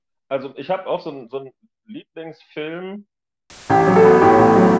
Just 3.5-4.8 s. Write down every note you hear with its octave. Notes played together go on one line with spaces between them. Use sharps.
A1 G4
F#3
A4
B3
A2 G4
A1
F#3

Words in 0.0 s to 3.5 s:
Also ich habe auch so, so einen Lieblingsfilm,